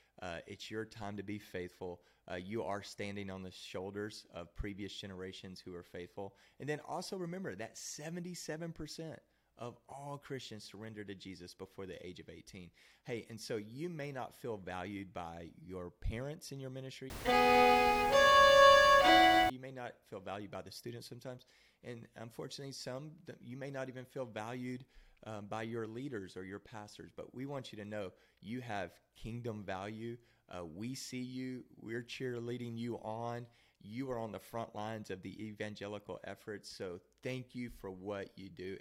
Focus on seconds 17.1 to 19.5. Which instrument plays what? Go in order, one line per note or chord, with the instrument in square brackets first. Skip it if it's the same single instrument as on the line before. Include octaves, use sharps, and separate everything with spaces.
[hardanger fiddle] B3 G#4
[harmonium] C#5 [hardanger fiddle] D5
[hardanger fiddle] E4 F#5